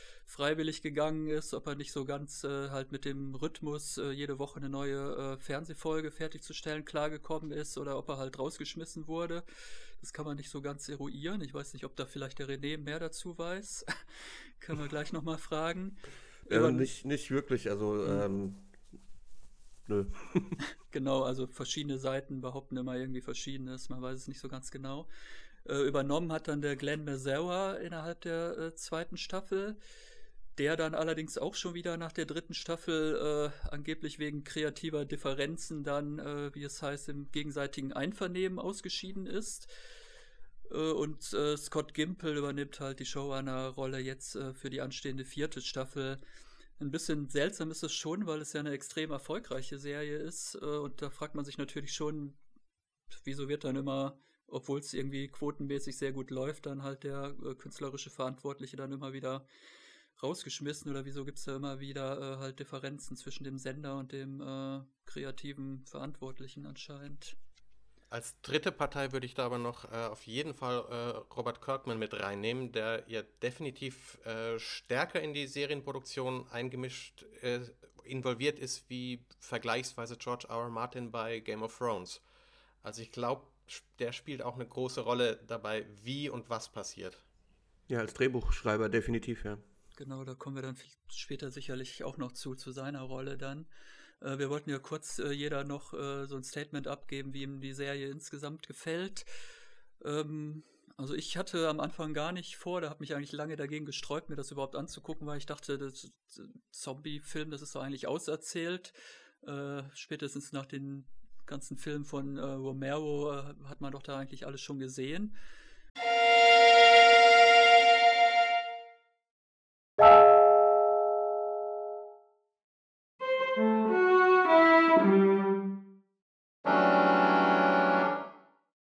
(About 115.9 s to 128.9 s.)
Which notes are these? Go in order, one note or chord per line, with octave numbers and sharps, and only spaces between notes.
A#4 F5
G#4 D#5 F5 G#5 A5 E6
C5
A3
F#4
E4
G3
E3 F#3 G3 A3 C#4 D4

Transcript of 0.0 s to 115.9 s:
freiwillig gegangen ist, ob er nicht so ganz äh, halt mit dem Rhythmus, äh, jede Woche eine neue äh, Fernsehfolge fertigzustellen, klargekommen ist oder ob er halt rausgeschmissen wurde. Das kann man nicht so ganz eruieren. Ich weiß nicht, ob da vielleicht der René mehr dazu weiß. Können wir gleich nochmal fragen. Äh, nicht, nicht wirklich, also ähm, nö. genau, also verschiedene Seiten behaupten immer irgendwie Verschiedenes, man weiß es nicht so ganz genau. Äh, übernommen hat dann der Glenn Mazzara innerhalb der äh, zweiten Staffel der dann allerdings auch schon wieder nach der dritten Staffel äh, angeblich wegen kreativer Differenzen dann, äh, wie es heißt, im gegenseitigen Einvernehmen ausgeschieden ist. Äh, und äh, Scott Gimple übernimmt halt die Showrunner-Rolle jetzt für die anstehende vierte Staffel. Ein bisschen seltsam ist es schon, weil es ja eine extrem erfolgreiche Serie ist. Und da fragt man sich natürlich schon, wieso wird dann immer, obwohl es irgendwie quotenmäßig sehr gut läuft, dann halt der äh, künstlerische Verantwortliche dann immer wieder rausgeschmissen oder wieso gibt es da immer wieder äh, halt Differenzen zwischen dem Sender und dem äh, kreativen Verantwortlichen anscheinend? Als dritte Partei würde ich da aber noch äh, auf jeden Fall äh, Robert Kirkman mit reinnehmen, der ja definitiv äh, stärker in die Serienproduktion eingemischt, äh, involviert ist wie vergleichsweise George R. R. Martin bei Game of Thrones. Also ich glaube, der spielt auch eine große Rolle dabei, wie und was passiert. Ja, als Drehbuchschreiber definitiv, ja. Genau, da kommen wir dann später sicherlich auch noch zu, zu seiner Rolle dann. Äh, wir wollten ja kurz äh, jeder noch äh, so ein Statement abgeben, wie ihm die Serie insgesamt gefällt. Ähm, also ich hatte am Anfang gar nicht vor, da habe mich eigentlich lange dagegen gesträubt, mir das überhaupt anzugucken, weil ich dachte, das Zombie-Film, das ist so eigentlich auserzählt. Äh, spätestens nach den ganzen Filmen von äh, Romero äh, hat man doch da eigentlich alles schon gesehen